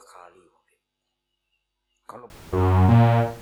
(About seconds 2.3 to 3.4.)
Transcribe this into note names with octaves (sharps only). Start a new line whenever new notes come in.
F#2
A#2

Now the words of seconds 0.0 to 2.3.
kali mungkin. Kalau